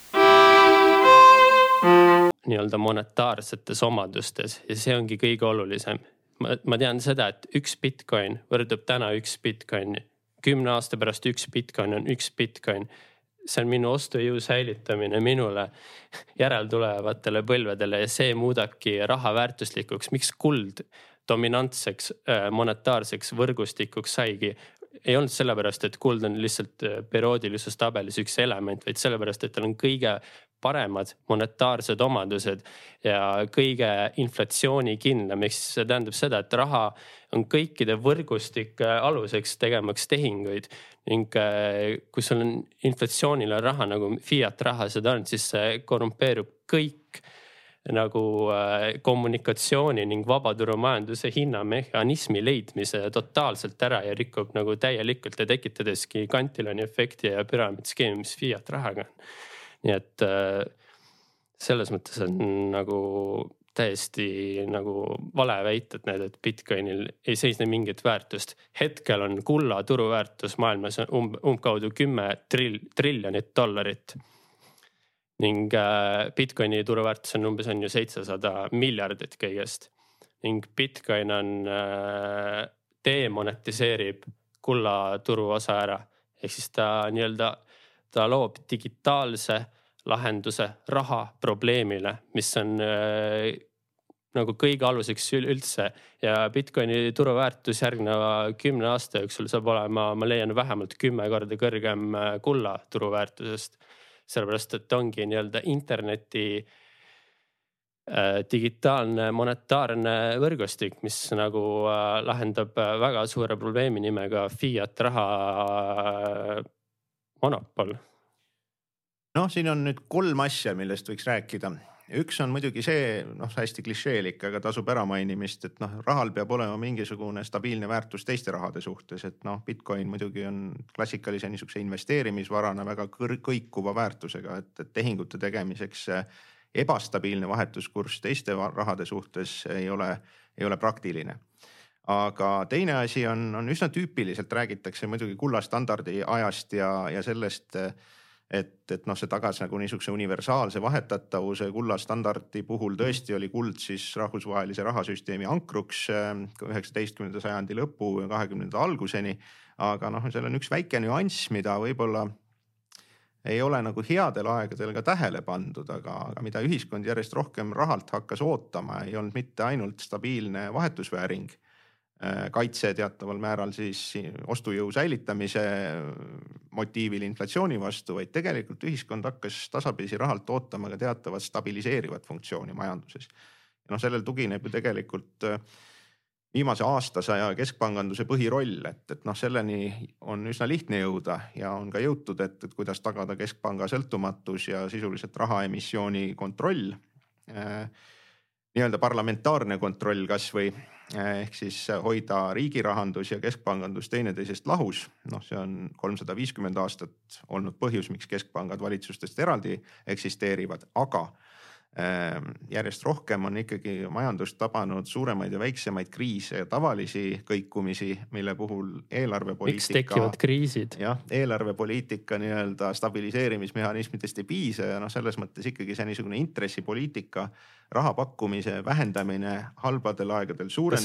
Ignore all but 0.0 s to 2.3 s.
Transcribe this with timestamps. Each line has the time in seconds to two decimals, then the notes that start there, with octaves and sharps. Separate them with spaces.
0.16 E4 G4
1.03 C5
1.84 F3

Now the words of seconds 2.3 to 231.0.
nii-öelda monetaarsetes omadustes ja see ongi kõige olulisem. ma, ma tean seda, et üks Bitcoin võrdub täna üks Bitcoin, kümne aasta pärast üks Bitcoin on üks Bitcoin see on minu ostujõu säilitamine minule järeltulevatele põlvedele ja see muudabki raha väärtuslikuks, miks kuld dominantseks äh, monetaarseks võrgustikuks saigi. ei olnud sellepärast, et kuld on lihtsalt äh, perioodilises tabelis üks element, vaid sellepärast, et tal on kõige paremad monetaarsed omadused ja kõige inflatsioonikindlam, ehk siis see tähendab seda, et raha on kõikide võrgustike aluseks tegemaks tehinguid. ning äh, kui sul on inflatsioonile raha nagu fiat raha seda on, siis see korrumpeerub kõik nagu äh, kommunikatsiooni ning vabaturumajanduse hinnamehhanismi leidmise totaalselt ära ja rikub nagu täielikult ja tekitadeski kantiloni efekti ja püramiidskeemi, mis fiat rahaga on nii et äh, selles mõttes on nagu täiesti nagu vale väited need, et Bitcoinil ei seisne mingit väärtust. hetkel on kulla turuväärtus maailmas umb, umbkaudu kümme trill, triljonit dollarit. ning äh, Bitcoini turuväärtus on umbes on ju seitsesada miljardit kõigest. ning Bitcoin on äh,, demonetiseerib kulla turuosa ära. ehk siis ta nii-öelda, ta loob digitaalse lahenduse raha probleemile, mis on äh, nagu kõige aluseks üldse ja Bitcoini turuväärtus järgneva kümne aasta jooksul saab olema, ma leian, vähemalt kümme korda kõrgem äh, kulla turuväärtusest. sellepärast, et ongi nii-öelda interneti äh, digitaalne monetaarne võrgustik, mis nagu äh, lahendab äh, väga suure probleemi nimega fiat raha äh, monopol noh, siin on nüüd kolm asja, millest võiks rääkida. üks on muidugi see, noh hästi klišeelik, aga tasub ära mainimist, et noh, rahal peab olema mingisugune stabiilne väärtus teiste rahade suhtes, et noh, Bitcoin muidugi on klassikalise niisuguse investeerimisvarana väga kõikuva väärtusega, et, tehingute tegemiseks ebastabiilne vahetuskurss teiste rahade suhtes ei ole, ei ole praktiline aga teine asi on, on üsna tüüpiliselt räägitakse muidugi kullastandardi ajast ja, ja sellest äh, et, et noh, see tagas nagu niisuguse universaalse vahetatavuse kullastandardi puhul tõesti oli kuld siis rahvusvahelise rahasüsteemi ankruks ähm, üheksateistkümnenda sajandi lõpu ja kahekümnenda alguseni. aga noh, seal on üks väike nüanss, mida võib-olla ei ole nagu headel aegadel ka tähele pandud, aga, aga mida ühiskond järjest rohkem rahalt hakkas ootama, ei olnud mitte ainult stabiilne vahetusvääring kaitse teataval määral siis ostujõu säilitamise motiivil inflatsiooni vastu, vaid tegelikult ühiskond hakkas tasapisi rahalt ootama ka teatavat stabiliseerivat funktsiooni majanduses. ja noh, sellel tugineb ju tegelikult äh, viimase aastasaja keskpanganduse põhiroll, et, et noh, selleni on üsna lihtne jõuda ja on ka jõutud, et, et kuidas tagada keskpanga sõltumatus ja sisuliselt rahaemissiooni kontroll äh, nii-öelda parlamentaarne kontroll kasvõi ehk siis hoida riigi rahandus ja keskpangandus teineteisest lahus. noh, see on kolmsada viiskümmend aastat olnud põhjus, miks keskpangad valitsustest eraldi eksisteerivad, aga Ehm, järjest rohkem on ikkagi majandust tabanud suuremaid ja väiksemaid kriise ja tavalisi kõikumisi, mille puhul eelarvepoliitika. miks tekivad kriisid? jah, eelarvepoliitika nii-öelda stabiliseerimismehhanismidest ei piisa ja noh, selles mõttes ikkagi see niisugune intressipoliitika, raha pakkumise vähendamine halbadel aegadel suurendamine.